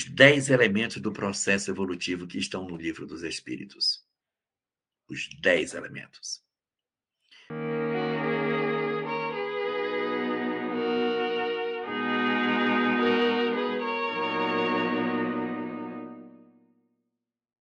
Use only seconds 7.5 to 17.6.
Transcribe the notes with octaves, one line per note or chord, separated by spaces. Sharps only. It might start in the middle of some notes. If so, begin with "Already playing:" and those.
Already playing: D#3 A#3 C#4
F#4
G#4
A#4 C#5
G#4 B4
B2 F#3 B3 D#4
F#4 A#4
B2 G#3 D#4 G#4
F#4 A#4
G#4 B4
A#4 C#5
A#2 F#3 B3 D#4